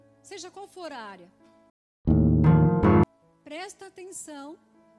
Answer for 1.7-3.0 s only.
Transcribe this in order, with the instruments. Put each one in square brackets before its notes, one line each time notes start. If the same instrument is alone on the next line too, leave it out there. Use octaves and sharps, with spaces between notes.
[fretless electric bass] D#2 A2
[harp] D#3 F3
[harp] F1 F2 C#6 [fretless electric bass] G#2